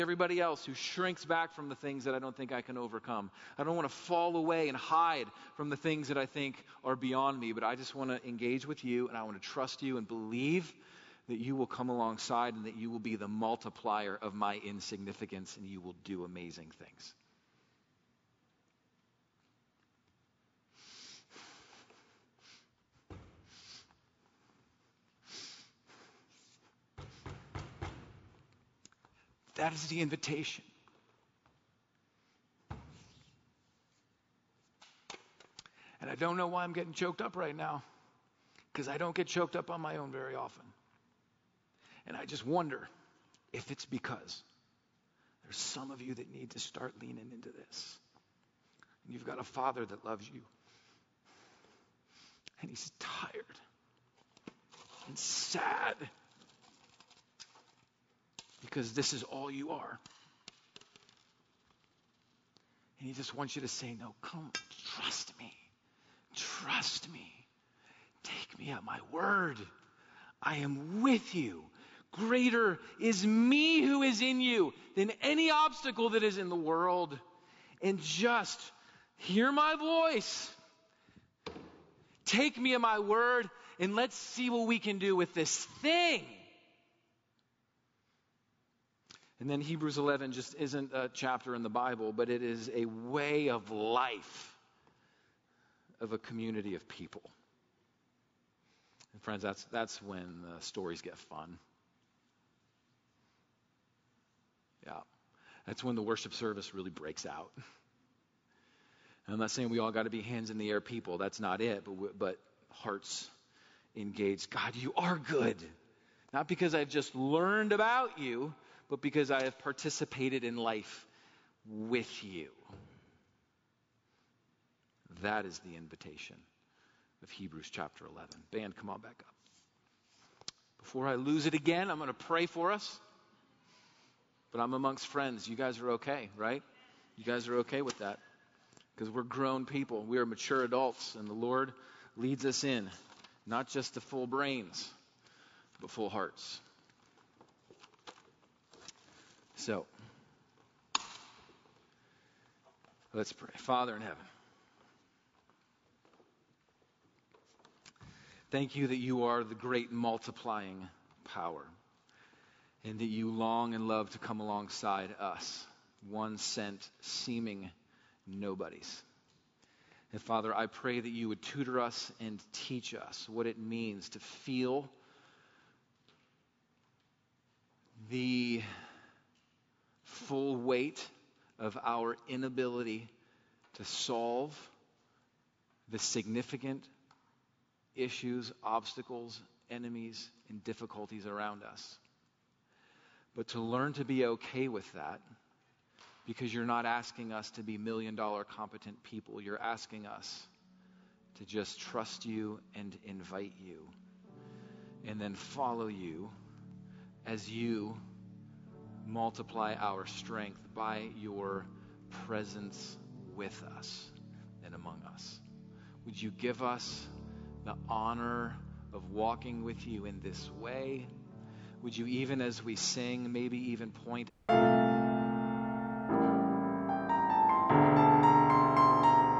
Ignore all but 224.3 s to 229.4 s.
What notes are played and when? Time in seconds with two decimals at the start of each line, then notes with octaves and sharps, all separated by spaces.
224.49 C2 A#2 A3 F5
226.09 A1 A2 G3 A#3
226.89 G5
227.09 A#5
227.30 A5
227.49 C6
227.69 E1 D2 D3 A#5
227.96 A5
228.23 A#5
228.50 C6
228.77 C6
229.03 A#5